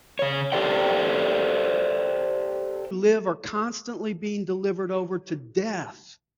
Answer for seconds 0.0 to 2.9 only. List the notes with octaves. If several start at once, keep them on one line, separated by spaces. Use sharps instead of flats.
C#3 C#5
G4 A4 C5 D5 G5